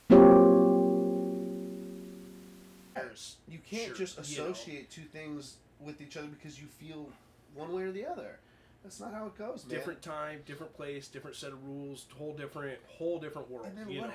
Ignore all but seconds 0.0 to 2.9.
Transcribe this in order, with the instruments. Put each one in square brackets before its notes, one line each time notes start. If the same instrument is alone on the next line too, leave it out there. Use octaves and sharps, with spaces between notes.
[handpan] F#3 A#3 C4 F4 G4 C#5